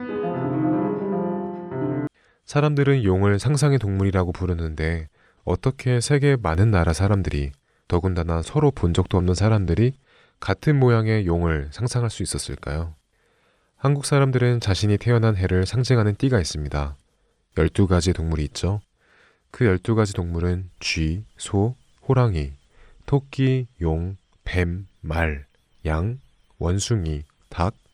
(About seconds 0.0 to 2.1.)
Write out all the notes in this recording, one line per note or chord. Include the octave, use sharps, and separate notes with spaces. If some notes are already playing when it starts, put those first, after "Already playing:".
Already playing: B3
G#3
F3
C3
D3
D#3
F3
G3
G#3
G3
F3
C3
D3
D3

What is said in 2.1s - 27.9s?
사람들은 용을 상상의 동물이라고 부르는데 어떻게 세계 많은 나라 사람들이 더군다나 서로 본 적도 없는 사람들이 같은 모양의 용을 상상할 수 있었을까요? 한국 사람들은 자신이 태어난 해를 상징하는 띠가 있습니다. 12가지 동물이 있죠. 그 12가지 동물은 쥐, 소, 호랑이, 토끼, 용, 뱀, 말, 양, 원숭이, 닭,